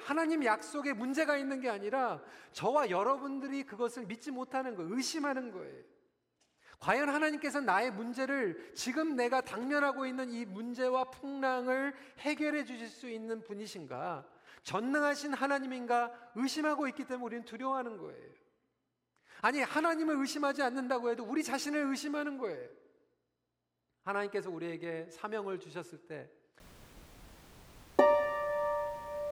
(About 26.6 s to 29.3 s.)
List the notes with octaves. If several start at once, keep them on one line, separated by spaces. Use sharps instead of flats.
D5 A#5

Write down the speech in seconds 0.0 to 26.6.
하나님 약속에 문제가 있는 게 아니라 저와 여러분들이 그것을 믿지 못하는 거, 의심하는 거예요. 과연 하나님께서 나의 문제를 지금 내가 당면하고 있는 이 문제와 풍랑을 해결해 주실 수 있는 분이신가? 전능하신 하나님인가 의심하고 있기 때문에 우리는 두려워하는 거예요. 아니, 하나님을 의심하지 않는다고 해도 우리 자신을 의심하는 거예요. 하나님께서 우리에게 사명을 주셨을 때,